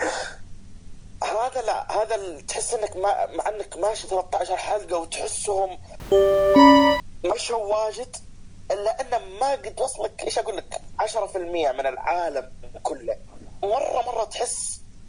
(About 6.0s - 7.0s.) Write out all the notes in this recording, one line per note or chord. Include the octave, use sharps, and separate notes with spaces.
G4 D5
C#4 A#5 B5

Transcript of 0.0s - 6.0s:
هذا لا هذا تحس إنك ما مع إنك ماشي 13 حلقة وتحسهم